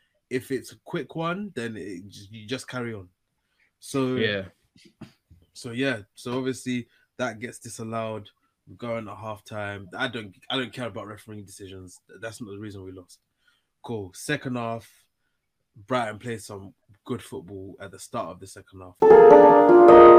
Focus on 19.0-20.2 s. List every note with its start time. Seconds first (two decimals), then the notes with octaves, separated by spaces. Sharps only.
19.02 A4
19.10 A#3 G#4
19.30 D4
19.50 A#3
19.69 F4
19.88 A#3 D#5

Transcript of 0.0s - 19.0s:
If it's a quick one, then it, just- you just carry on. So yeah, so yeah, so obviously that gets disallowed. We're going at halftime. I don't I don't care about refereeing decisions. That's not the reason we lost. Cool. Second half, Brighton played some good football at the start of the second half.